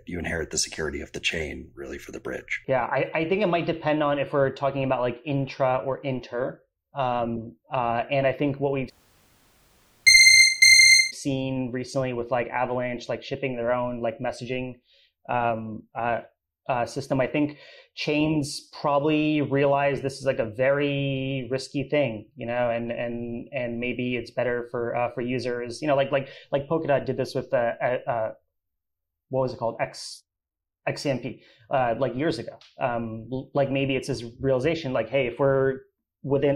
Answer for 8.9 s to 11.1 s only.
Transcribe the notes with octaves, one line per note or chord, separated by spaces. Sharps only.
C7
C7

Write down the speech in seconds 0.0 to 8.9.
you inherit the security of the chain really for the bridge. Yeah. I, I think it might depend on if we're talking about like intra or inter. Um, uh, and I think what we've